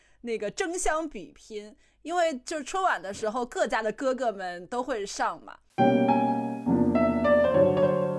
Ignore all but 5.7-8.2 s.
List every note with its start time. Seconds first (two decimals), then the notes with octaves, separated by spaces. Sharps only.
5.78 B2 G3 A#3 C#4 G5
6.08 G#5
6.66 E2 C3 F3 A#3 D4
6.95 E5
7.24 D5
7.44 C5
7.54 G2 D3 F#3 C#5
7.77 C#5
7.82 C5